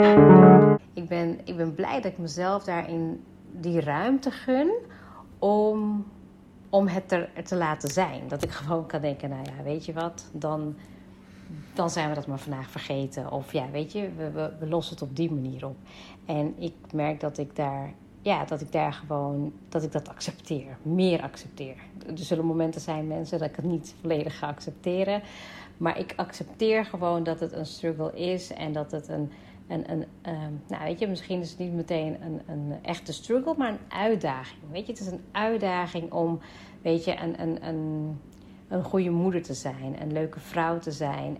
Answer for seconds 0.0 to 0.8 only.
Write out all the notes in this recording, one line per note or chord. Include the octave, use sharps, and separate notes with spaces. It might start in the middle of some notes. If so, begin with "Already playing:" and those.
Already playing: G#3
D3
F#3
G#3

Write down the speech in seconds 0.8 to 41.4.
ik ben, ik ben blij dat ik mezelf daarin die ruimte gun om, om het er te laten zijn. Dat ik gewoon kan denken, nou ja, weet je wat, dan dan zijn we dat maar vandaag vergeten. Of ja, weet je, we, we, lossen het op die manier op. En ik merk dat ik daar, ja, dat ik daar gewoon, dat ik dat accepteer. Meer accepteer. Er zullen momenten zijn, mensen, dat ik het niet volledig ga accepteren. Maar ik accepteer gewoon dat het een struggle is en dat het een, een, een um, nou weet je, misschien is het niet meteen een, een echte struggle, maar een uitdaging. Weet je, het is een uitdaging om, weet je, een, een, een een goede moeder te zijn, een leuke vrouw te zijn.